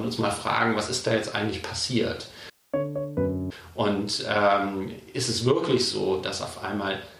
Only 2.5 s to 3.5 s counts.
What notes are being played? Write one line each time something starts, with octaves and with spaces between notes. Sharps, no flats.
D3 C#5
C#5
F#2 B4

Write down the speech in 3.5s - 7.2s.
Und ähm, ist es wirklich so, dass auf einmal